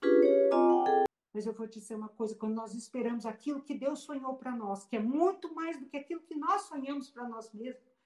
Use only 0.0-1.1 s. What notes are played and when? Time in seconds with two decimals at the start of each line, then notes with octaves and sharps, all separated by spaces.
0.02 C#4 D4 F4 G4 G#4 B4
0.22 G4 C#5
0.51 C4 F4 D#5 G#5 A#5 D6
0.70 F#5 G5
0.86 G#4 A4 G5